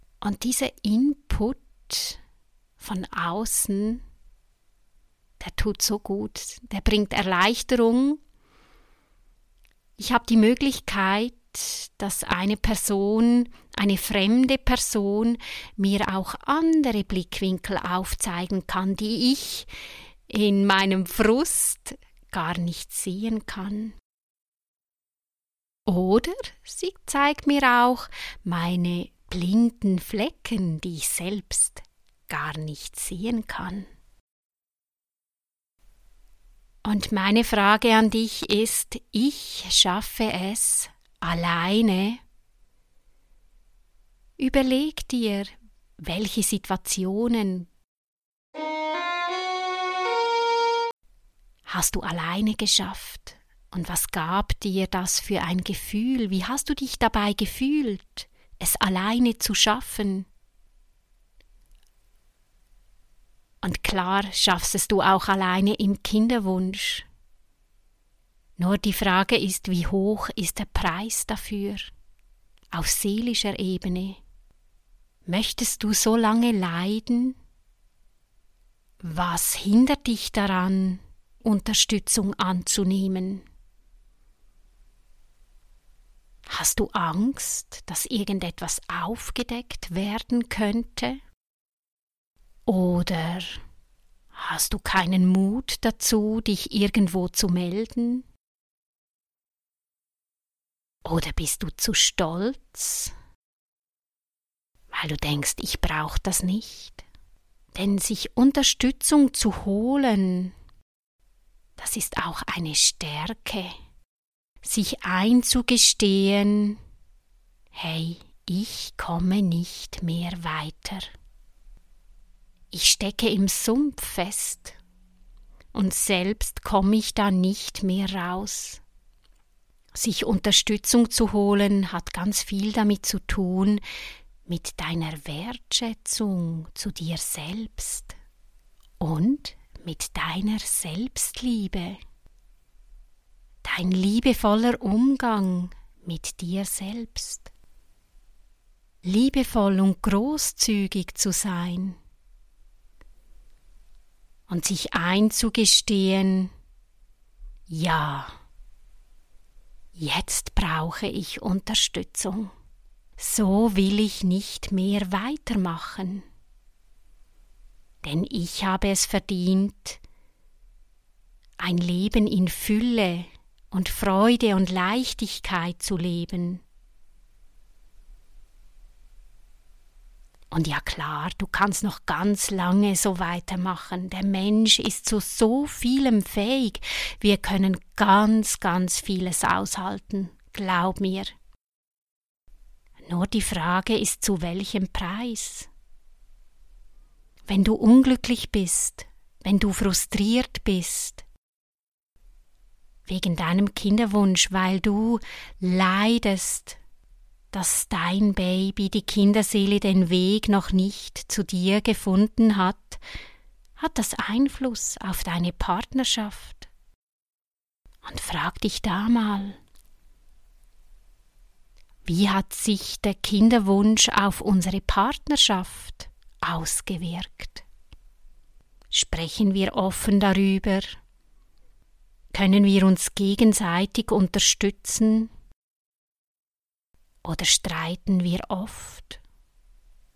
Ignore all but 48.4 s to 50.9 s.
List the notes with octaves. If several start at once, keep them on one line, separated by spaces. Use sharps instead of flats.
D#4
F4
F#4
A#4